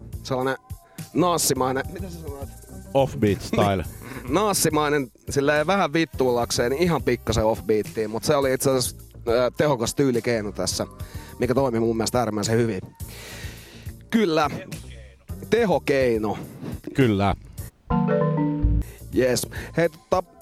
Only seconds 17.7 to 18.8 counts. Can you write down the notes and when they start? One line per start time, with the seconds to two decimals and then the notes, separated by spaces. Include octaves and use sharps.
17.90 D#3 F#3 A#3 A5
18.08 A4 B4 D5
18.21 D#3
18.37 D4
18.62 A1 F#2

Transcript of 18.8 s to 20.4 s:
Yes. Hei, tota,